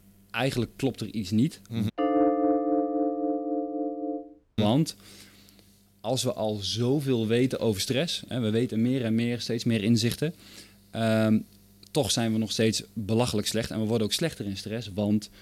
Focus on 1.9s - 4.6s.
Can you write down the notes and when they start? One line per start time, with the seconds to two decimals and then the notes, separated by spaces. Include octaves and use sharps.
1.98 D4 D#4 A4 C5 F5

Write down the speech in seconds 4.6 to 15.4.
want als we al zoveel weten over stress, hè, we weten meer en meer, steeds meer inzichten, ehm, toch zijn we nog steeds belachelijk slecht en we worden ook slechter in stress, want